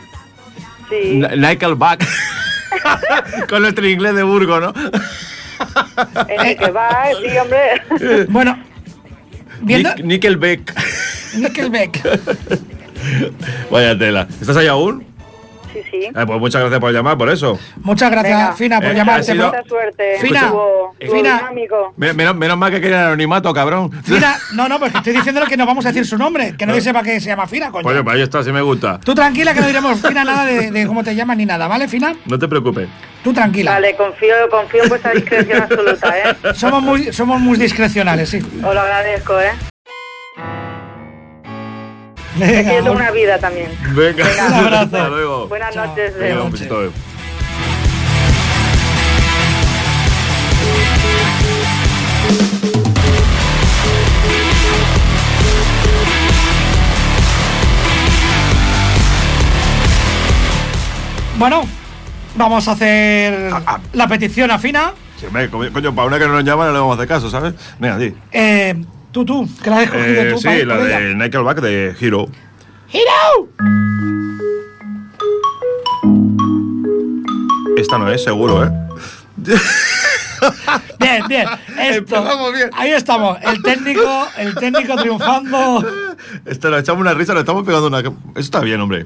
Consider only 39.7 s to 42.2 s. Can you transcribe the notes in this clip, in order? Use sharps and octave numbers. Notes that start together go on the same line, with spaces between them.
B4 C6
F2 G#2 C#3 E3 F3 B3
D#2
A2 C#4 G4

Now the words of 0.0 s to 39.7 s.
Sí. Nickelback. con nuestro inglés de Burgo, ¿no? En el que va, sí, hombre. Bueno, viendo. Nick- Nickelback. Nickelback. Vaya tela. ¿Estás ahí aún? Sí, sí. Eh, pues muchas gracias por llamar, por eso. Muchas gracias, Venga. Fina, por Eh, llamarte. sido- Mucha suerte. Fina, Fina. Menos, menos mal que quería el anonimato, cabrón. Fina, no, no, porque estoy diciéndole que no vamos a decir su nombre, que nadie sepa que se llama Fina, coño. Pues, pues ahí está, sí me gusta. Tú tranquila que no diremos Fina nada de, de cómo te llamas ni nada, ¿vale, Fina? No te preocupes. Tú tranquila. Vale, confío, confío en vuestra discreción absoluta, ¿eh? Somos muy, somos muy discrecionales, sí. Os lo agradezco, ¿eh?